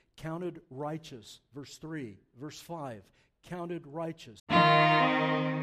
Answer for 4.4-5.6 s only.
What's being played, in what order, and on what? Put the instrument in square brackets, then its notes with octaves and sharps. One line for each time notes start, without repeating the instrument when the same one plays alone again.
[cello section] D#3 [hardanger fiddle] F4
[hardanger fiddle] C4